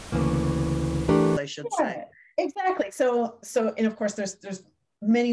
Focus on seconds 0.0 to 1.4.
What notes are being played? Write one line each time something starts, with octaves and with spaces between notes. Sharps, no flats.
D2 C#3 E3 A#3
E3 A3 D4 G4 A#4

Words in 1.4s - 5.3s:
I should yeah, say. Exactly. So, so, and of course, there's there's many